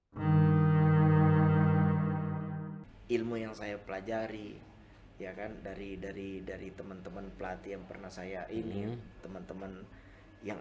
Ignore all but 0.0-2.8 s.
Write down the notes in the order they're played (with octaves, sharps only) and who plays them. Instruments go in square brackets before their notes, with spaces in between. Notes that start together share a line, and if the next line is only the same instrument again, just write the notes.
[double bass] G2 D#3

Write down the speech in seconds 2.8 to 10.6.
ilmu yang saya pelajari ya kan? Dari dari dari teman-teman pelatih yang pernah saya ini teman-teman yang